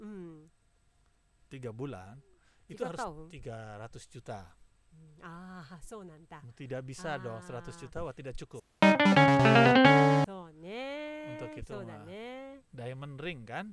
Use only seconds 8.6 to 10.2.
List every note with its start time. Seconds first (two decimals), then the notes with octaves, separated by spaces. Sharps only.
8.82 G3 D#4
9.00 D4
9.05 G3
9.16 D3 C#4
9.28 C#3
9.39 C3
9.45 A3
9.55 A#3
9.66 B3
9.75 C4
9.85 D3 C#4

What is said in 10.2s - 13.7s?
そうね Untuk itu そうだ mah. ね Diamond ring kan?